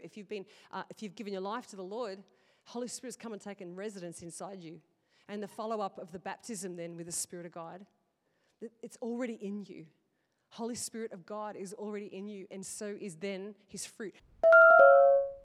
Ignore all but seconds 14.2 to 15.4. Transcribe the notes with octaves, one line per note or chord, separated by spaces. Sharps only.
E5
F6
E6
F5
C#5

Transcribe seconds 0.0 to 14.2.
If you've been, uh, if you've given your life to the Lord, Holy Spirit's come and taken residence inside you. And the follow up of the baptism then with the Spirit of God, it's already in you. Holy Spirit of God is already in you, and so is then his fruit.